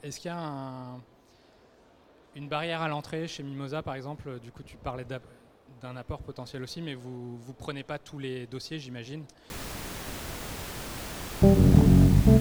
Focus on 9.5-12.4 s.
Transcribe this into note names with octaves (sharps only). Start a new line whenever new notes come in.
E1 G3
F1 F#2
D#1 D3
F#1 F#2
G1
C2 A3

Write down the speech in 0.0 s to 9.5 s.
Est-ce qu'il y a un une barrière à l'entrée chez Mimosa, par exemple, du coup, tu parlais d'un apport potentiel aussi, mais vous ne prenez pas tous les dossiers, j'imagine.